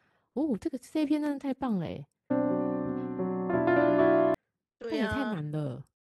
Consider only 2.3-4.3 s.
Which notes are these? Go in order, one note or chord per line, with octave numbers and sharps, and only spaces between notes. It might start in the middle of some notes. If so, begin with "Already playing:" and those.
Already playing: B2 F#3 C4 D4
F#3
B2
F#3
F4
B2 D4 E4
F4
D4 E4
F#3
E4 F#4